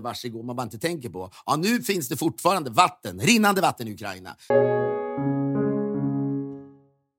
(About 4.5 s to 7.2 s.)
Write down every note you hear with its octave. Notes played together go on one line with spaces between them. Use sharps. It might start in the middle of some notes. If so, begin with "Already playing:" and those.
Already playing: B2 G#4 C#5
B3
C#3
G#3
C#3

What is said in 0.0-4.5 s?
varse igår. Man bara inte tänker på. Ja, nu finns det fortfarande vatten, rinnande vatten i Ukraina.